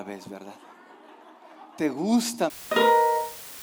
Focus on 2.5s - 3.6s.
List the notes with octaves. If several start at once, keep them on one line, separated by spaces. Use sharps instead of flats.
A#4 B4 D#5